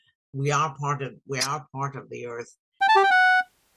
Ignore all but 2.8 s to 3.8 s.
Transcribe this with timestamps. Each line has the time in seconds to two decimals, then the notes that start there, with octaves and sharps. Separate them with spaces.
2.81 G5
2.89 A5
2.96 G4
3.03 G5
3.11 F#5